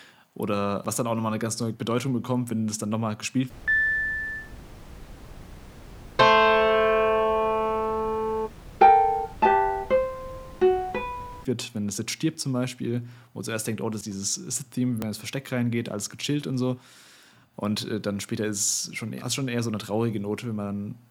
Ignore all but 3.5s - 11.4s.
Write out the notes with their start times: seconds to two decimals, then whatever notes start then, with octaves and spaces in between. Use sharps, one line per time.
3.68 A6
6.19 A3 C5
8.81 A4 A#4 G5
9.42 G4 B4 E5 A5
9.90 C5
10.61 F#4
10.94 B4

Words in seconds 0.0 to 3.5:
Oder was dann auch nochmal eine ganz neue Bedeutung bekommt, wenn es dann nochmal gespielt